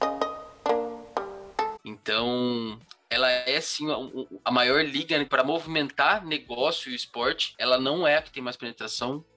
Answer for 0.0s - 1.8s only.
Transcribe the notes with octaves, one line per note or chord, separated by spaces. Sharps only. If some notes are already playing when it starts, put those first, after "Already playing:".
C#3 D#5
D#5
A#3 D4
G3
G#3 A4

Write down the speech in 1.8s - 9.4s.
Então, ela é sim a, maior liga para movimentar negócio e esporte. Ela não é a que tem mais penetração.